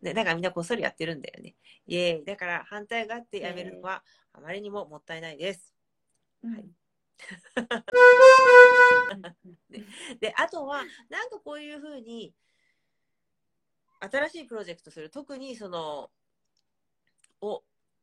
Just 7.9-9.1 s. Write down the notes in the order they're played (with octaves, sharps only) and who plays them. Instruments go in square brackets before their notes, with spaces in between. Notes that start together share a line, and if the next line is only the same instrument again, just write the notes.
[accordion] B4
C5
B4
B4